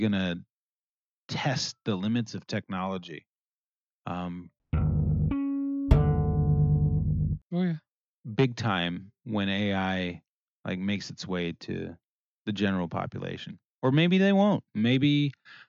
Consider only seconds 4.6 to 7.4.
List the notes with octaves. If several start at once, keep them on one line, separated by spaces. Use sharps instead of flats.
G1 D#2
C#4
G1 D#2 D3